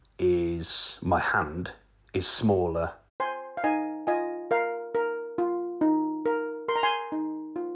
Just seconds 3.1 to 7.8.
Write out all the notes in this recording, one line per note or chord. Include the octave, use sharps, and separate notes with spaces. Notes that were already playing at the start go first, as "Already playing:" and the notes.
C5 G#5 C6
F5
D#4 D#5 G#5
F4 D#5 G#5
A#4 F5
A#4
F4
D#4
A#4
A#4 C6
A#5
G#5 C6
D#4
F4